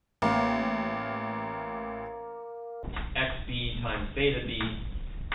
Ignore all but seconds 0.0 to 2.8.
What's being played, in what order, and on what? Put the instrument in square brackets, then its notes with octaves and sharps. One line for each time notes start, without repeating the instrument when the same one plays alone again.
[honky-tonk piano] A1 [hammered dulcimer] A#3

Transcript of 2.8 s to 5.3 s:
xb times beta b